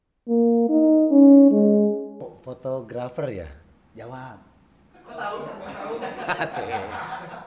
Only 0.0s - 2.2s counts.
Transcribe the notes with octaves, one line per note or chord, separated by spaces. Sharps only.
A#3
D#4
C#4
G#3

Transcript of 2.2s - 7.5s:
fotografer ya? Jawab. Asik.